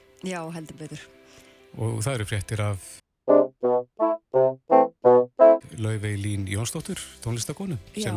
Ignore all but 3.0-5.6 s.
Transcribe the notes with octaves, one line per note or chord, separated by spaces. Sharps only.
C3 G#3 D4
B2
A3 E4
C3
E3 A3 C4
B2
A3 C4 E4